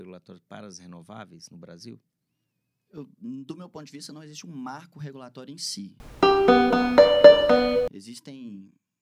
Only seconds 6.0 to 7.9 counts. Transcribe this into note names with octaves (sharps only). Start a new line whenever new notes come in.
G4
B3
B3
D5
D5
B3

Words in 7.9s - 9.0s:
Existem